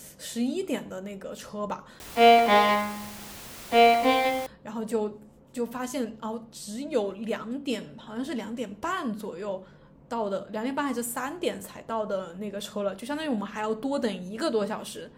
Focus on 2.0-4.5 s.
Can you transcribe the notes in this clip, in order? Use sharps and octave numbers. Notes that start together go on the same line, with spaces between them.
A#3
G#3
A#3
C4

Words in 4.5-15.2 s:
然后就就发现哦只有两点，好像是两点半左右。到的两点半还是三点才到的那个车了，就相当于我们还要多等一个多小时。